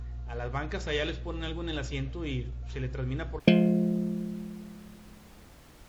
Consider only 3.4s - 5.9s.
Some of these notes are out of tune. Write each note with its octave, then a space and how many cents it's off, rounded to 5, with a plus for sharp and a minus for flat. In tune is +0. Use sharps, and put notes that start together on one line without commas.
F3 +0 G#3 +30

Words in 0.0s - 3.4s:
a las bancas allá les ponen algo en el asiento y se le termina por